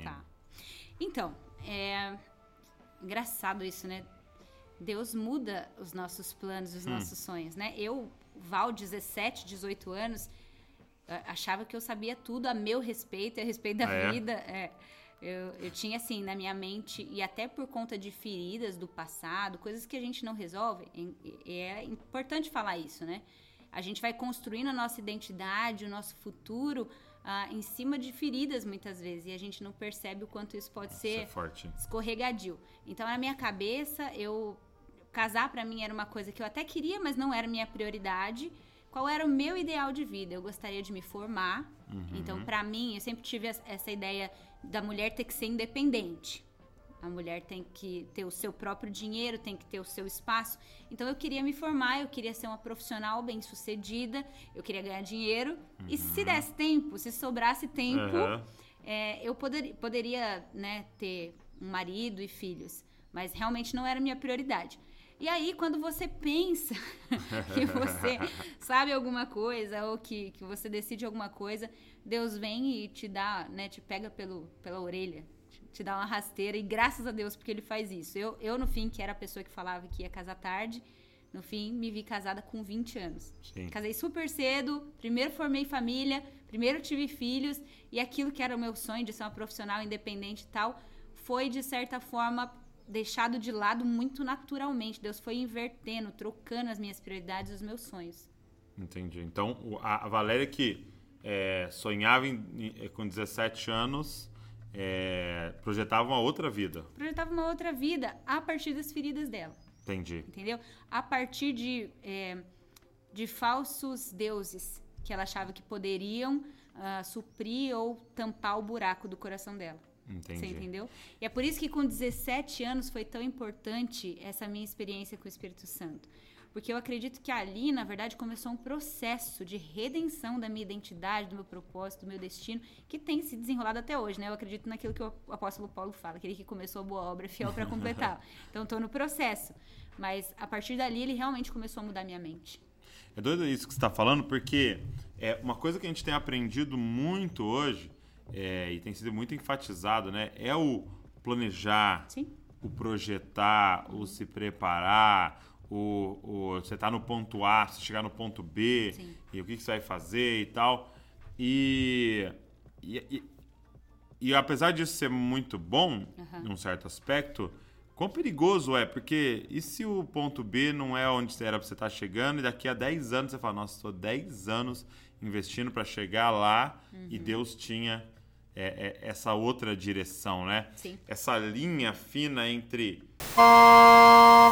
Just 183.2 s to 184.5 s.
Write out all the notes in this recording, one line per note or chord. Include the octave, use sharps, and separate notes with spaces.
A#3 C6